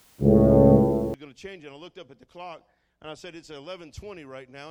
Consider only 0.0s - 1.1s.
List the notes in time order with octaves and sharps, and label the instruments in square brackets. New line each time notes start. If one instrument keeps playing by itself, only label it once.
[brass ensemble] C#2 A2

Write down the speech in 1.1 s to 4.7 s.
are going to change. And I looked up at the clock, and I said, it's 1120 right now.